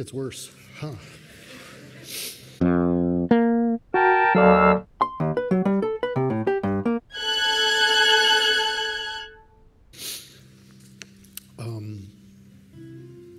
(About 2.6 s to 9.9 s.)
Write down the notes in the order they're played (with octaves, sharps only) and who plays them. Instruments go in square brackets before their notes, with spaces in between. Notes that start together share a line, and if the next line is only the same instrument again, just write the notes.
[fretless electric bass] F2
A#3
[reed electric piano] F#4 [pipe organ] A#4 G5 A5
[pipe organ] D#2 F5 E6 [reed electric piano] F#3 A4 D5
[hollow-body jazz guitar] C6
D#2
B4
F#3
G3
A4
B4
C3
A2
G4
G2
A#3
[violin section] A4 F#6 G#6